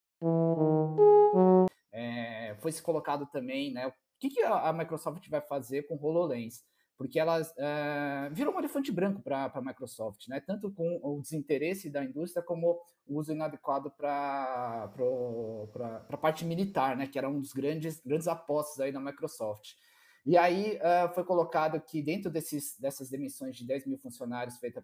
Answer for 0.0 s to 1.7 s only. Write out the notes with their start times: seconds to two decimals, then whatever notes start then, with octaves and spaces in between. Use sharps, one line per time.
0.22 E3
0.57 D#3
0.98 G#4
1.34 F#3